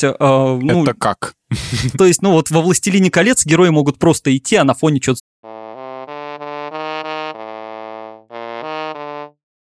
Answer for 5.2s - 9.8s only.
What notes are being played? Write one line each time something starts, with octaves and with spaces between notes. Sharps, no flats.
A2
C3
D3
D3
D#3
D#3
A2
A#2
D#3
D3